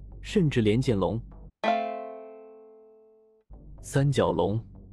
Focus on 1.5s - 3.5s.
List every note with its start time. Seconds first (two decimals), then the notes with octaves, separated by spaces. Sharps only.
1.64 A3 C4 F5